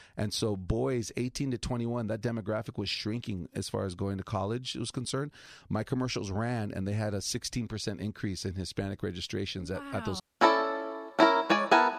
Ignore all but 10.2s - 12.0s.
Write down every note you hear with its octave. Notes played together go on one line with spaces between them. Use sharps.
C#4 E4 A4 A#4 D5
C#4 E4 F4 A#4
G#3 C#5 D5 G#5
B3 E4 A#4 G#5 A5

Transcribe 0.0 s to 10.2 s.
And so boys 18 to 21, that demographic was shrinking as far as going to college was concerned. My commercials ran and they had a 16% increase in Hispanic registrations at, at those